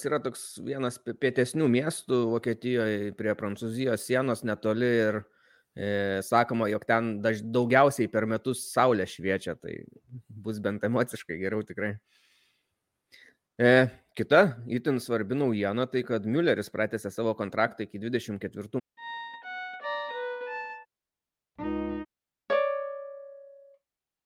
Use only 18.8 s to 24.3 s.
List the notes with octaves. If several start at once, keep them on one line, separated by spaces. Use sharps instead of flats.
A#5
F#5
D5 A#5
B4
A5
C#2 D#4
C#5 D5